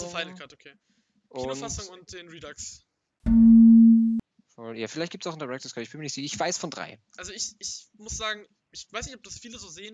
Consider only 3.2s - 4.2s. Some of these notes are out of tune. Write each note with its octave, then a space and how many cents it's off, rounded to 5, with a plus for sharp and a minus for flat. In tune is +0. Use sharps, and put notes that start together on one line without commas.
A#3 -40